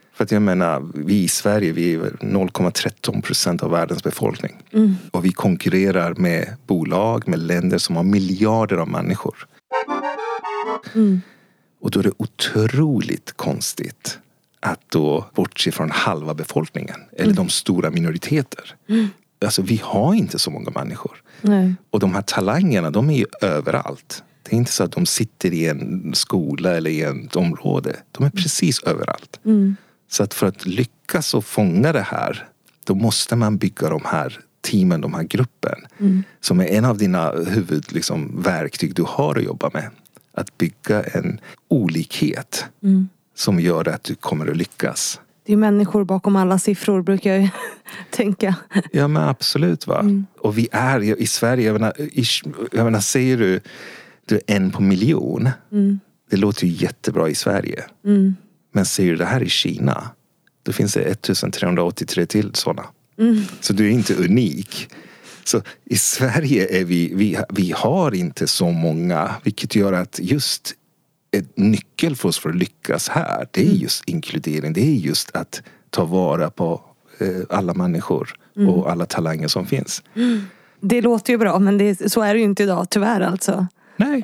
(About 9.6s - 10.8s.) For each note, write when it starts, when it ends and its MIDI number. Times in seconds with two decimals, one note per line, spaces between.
9.72 9.82 69
9.72 9.82 72
9.72 9.82 78
9.72 9.82 79
9.72 9.82 82
9.88 9.99 55
9.88 9.99 60
9.88 9.99 62
9.88 9.99 65
9.88 9.99 86
10.02 10.14 62
10.02 10.14 73
10.02 10.14 79
10.02 10.14 82
10.17 10.38 69
10.17 10.38 70
10.17 10.38 79
10.17 10.38 80
10.17 10.38 86
10.44 10.63 68
10.44 10.63 78
10.44 10.63 81
10.44 10.63 82
10.44 10.63 85
10.64 10.76 56
10.64 10.76 58
10.64 10.76 60
10.64 10.76 69
10.64 10.76 83
10.64 10.76 85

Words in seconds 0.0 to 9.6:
För att jag menar, vi i Sverige, vi är 0,13 procent av världens befolkning. Mm. Och vi konkurrerar med bolag, med länder som har miljarder av människor.